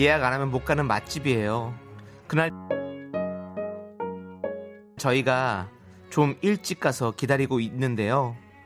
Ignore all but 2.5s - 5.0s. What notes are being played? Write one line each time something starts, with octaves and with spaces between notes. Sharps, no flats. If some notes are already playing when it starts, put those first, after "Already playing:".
Already playing: F#2
C#3 C#5
F#2 D#5
G#3 D#5
F#2 A#4
G#3 C#5